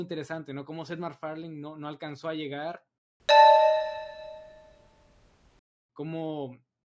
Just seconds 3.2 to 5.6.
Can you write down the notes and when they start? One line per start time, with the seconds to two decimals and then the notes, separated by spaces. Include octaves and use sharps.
3.29 D5 D#5 A5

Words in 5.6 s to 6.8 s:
cómo